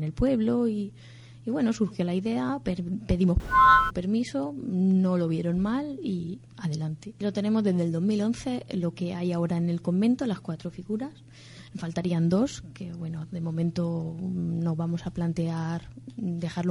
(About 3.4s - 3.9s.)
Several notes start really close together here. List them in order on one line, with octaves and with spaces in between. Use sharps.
F#6 C6 E6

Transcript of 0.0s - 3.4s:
en el pueblo y, y bueno surgió la idea pedimos